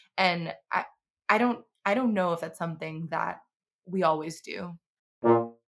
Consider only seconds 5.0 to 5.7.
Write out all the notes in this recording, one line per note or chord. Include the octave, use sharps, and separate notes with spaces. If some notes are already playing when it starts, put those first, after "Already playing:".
A#2